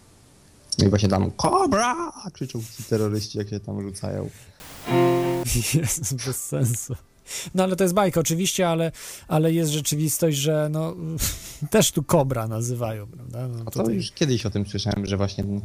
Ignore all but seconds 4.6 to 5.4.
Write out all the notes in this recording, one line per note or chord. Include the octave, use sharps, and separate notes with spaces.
C3 F3 F4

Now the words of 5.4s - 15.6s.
Jest bez sensu. No ale to jest bajka oczywiście, ale, ale jest rzeczywistość, że no też tu kobra nazywają, prawda? No, A to już kiedyś o tym słyszałem, że właśnie